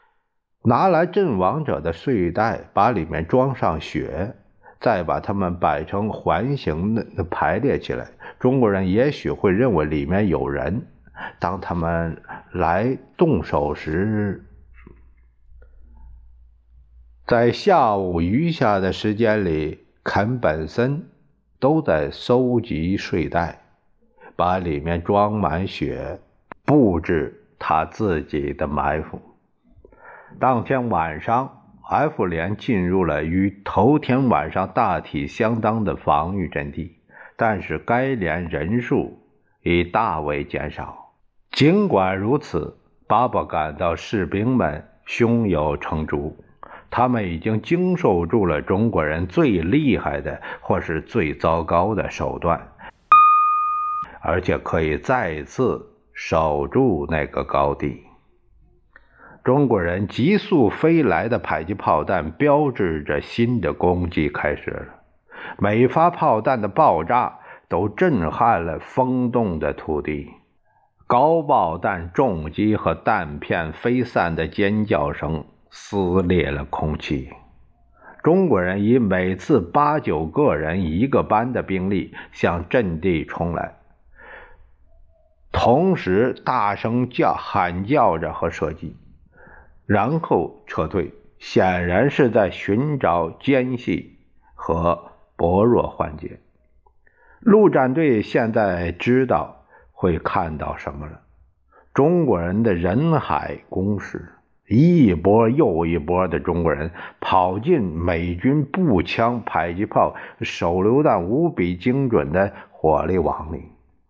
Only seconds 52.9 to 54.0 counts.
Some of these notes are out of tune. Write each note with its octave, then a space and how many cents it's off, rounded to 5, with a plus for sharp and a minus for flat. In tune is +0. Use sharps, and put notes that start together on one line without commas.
D#6 -20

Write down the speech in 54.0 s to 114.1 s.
而且可以再次守住那个高地。中国人急速飞来的迫击炮弹标志着新的攻击开始了，每发炮弹的爆炸都震撼了风动的土地。高爆弹重击和弹片飞散的尖叫声撕裂了空气。中国人以每次八九个人一个班的兵力向阵地冲来，同时大声叫喊叫着和射击，然后撤退，显然是在寻找间隙和薄弱环节。陆战队现在知道。会看到什么了？中国人的人海攻势，一波又一波的中国人跑进美军步枪、迫击炮、手榴弹无比精准的火力网里，